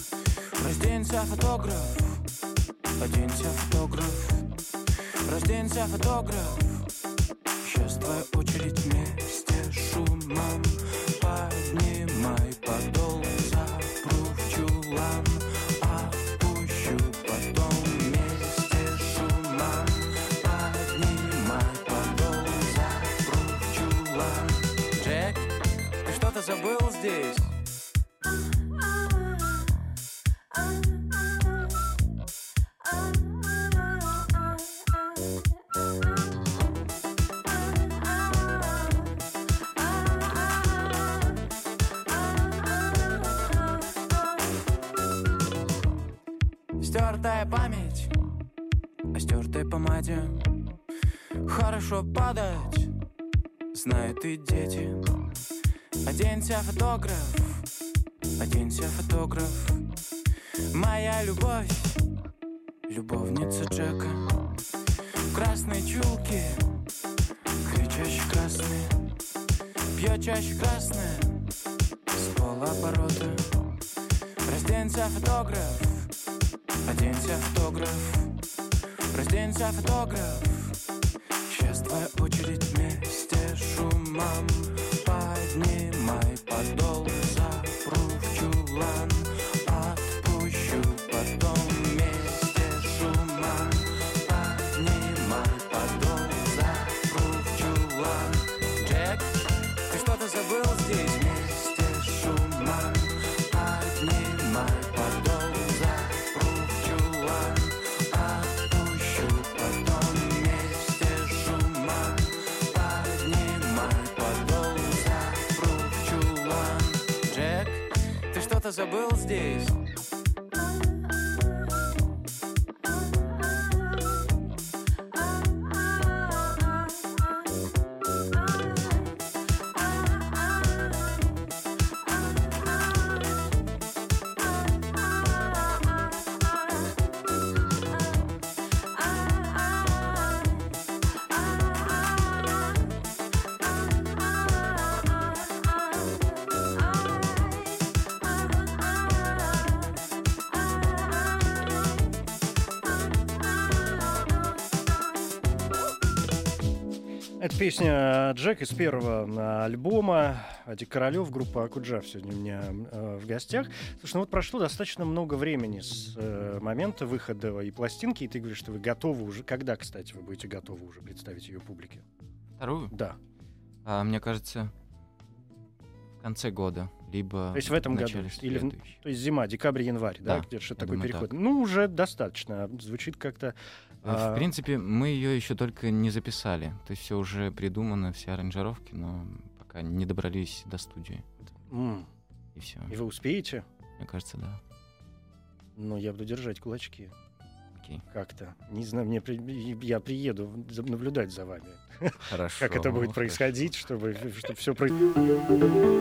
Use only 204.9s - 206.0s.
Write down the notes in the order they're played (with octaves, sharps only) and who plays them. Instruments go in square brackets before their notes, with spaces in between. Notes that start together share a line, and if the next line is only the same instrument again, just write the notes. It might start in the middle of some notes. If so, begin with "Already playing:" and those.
Already playing: [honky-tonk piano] E3
[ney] F4
[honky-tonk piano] D3
[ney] A4
[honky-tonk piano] D3 [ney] G4
[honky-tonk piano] E3 [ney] A4
[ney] G4
[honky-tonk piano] A3